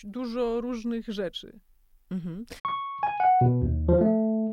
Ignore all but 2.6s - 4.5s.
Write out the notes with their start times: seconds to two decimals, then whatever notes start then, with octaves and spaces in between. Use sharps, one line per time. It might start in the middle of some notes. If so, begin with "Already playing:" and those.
2.65 C#6
3.03 G#5
3.20 F#5
3.41 B2
3.62 D#2
3.89 F3
4.01 A3